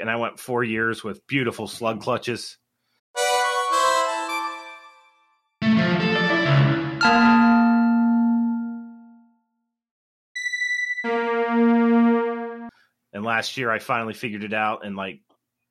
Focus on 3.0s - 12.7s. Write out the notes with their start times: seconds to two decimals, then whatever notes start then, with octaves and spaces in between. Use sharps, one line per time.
3.16 B4 D5 F#5
3.44 C#6
3.71 E4 C5
4.07 A5
4.29 D6
5.62 A3
5.77 F3
6.00 A4
6.16 D5
6.30 E4
6.45 C#2
7.01 A#3 A5 F6
10.35 B6
11.04 A#3